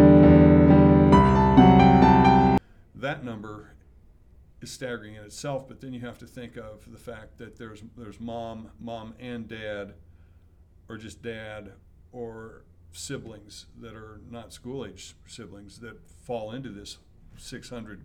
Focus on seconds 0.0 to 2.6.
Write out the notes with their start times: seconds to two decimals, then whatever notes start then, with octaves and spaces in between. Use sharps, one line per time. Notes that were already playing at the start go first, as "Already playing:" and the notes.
Already playing: E2 D3 G3
0.23 E2
0.68 D3 G3
1.12 C2 B5
1.35 A5
1.57 C3 F#3 F#5
1.79 G5
2.02 C2 A5
2.25 G5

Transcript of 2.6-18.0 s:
That number is staggering in itself, but then you have to think of the fact that there's there's mom, mom and dad, or just dad, or siblings that are not school age siblings that fall into this 600